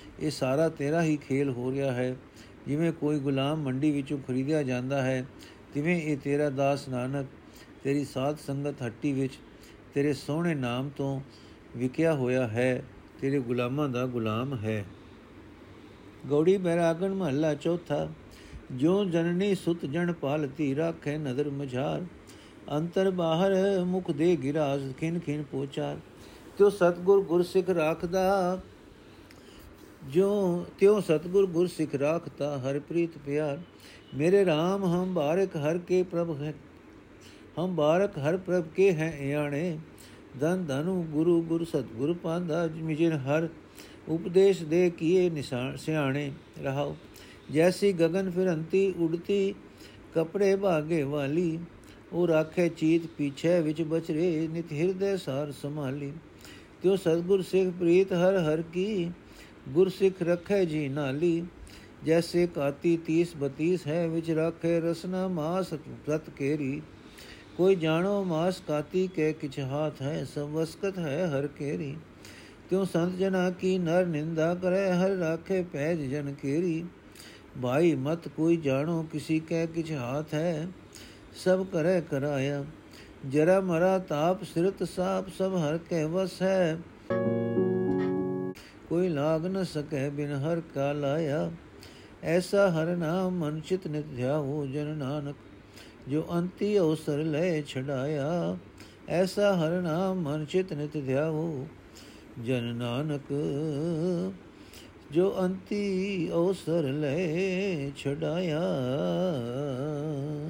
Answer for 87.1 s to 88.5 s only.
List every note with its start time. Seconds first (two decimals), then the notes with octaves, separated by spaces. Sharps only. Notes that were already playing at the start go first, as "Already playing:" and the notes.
Already playing: A#2 F#3 C#5
87.25 A#2
87.57 F#3
87.87 C#3
88.18 C#3